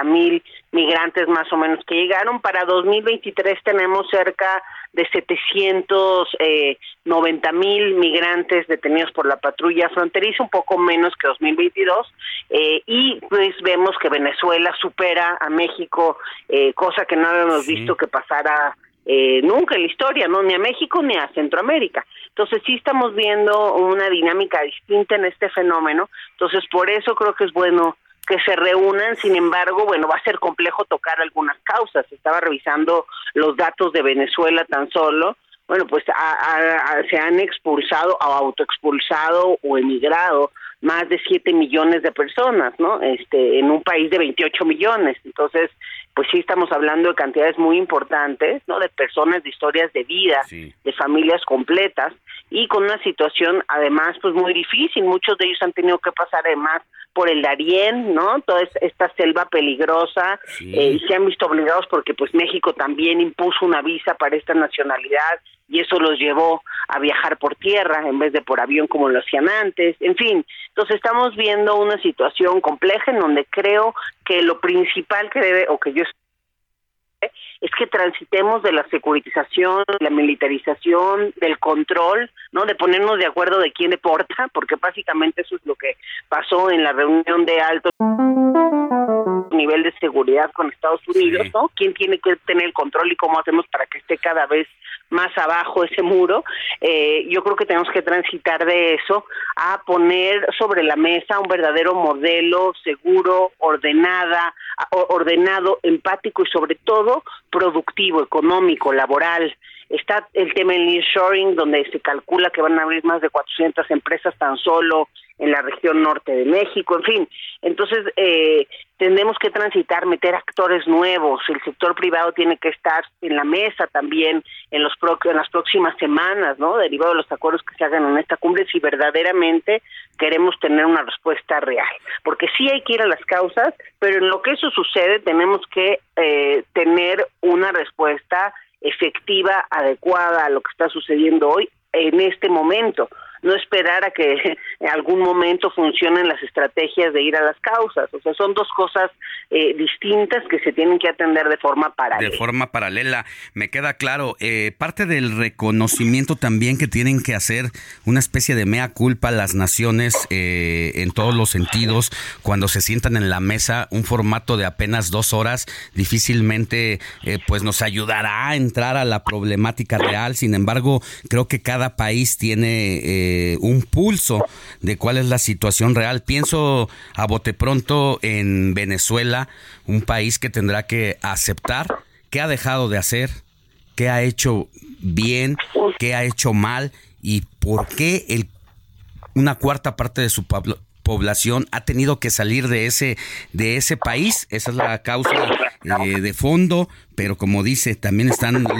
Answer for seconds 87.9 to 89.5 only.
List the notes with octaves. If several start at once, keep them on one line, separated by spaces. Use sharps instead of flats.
A3
C4
C4
E4
D4
B3
A3
F#3